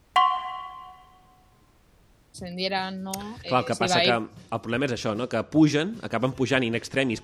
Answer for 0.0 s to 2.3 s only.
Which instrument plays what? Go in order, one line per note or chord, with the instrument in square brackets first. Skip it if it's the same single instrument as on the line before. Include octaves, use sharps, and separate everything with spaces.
[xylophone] F#5 C6 C#6